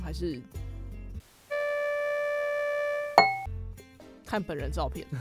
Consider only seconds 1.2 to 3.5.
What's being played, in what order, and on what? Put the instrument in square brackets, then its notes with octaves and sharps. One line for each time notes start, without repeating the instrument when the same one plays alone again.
[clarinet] D5
[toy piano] G5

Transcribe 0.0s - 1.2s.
还是